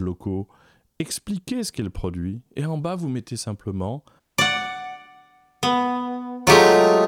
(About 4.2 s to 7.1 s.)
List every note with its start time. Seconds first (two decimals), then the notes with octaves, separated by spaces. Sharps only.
4.38 D5 F#5
5.63 B3
6.47 F#3 G#3 A3 D#4 F4 G4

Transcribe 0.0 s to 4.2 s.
locaux. Expliquez ce qu'est le produit. Et en bas, vous mettez simplement